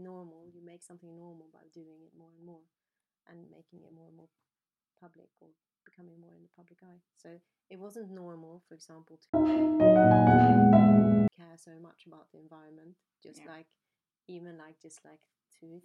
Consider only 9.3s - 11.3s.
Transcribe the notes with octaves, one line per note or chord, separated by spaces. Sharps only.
D#4 E5
D#4
F#3 D#5
F#5
A#2
G#5
E2 F#5
G#3 F#5
G#3 E5
G#3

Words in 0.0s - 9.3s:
normal, you make something normal by doing it more and more, and making it more and more public or becoming more in the public eye. So it wasn't normal, for example, to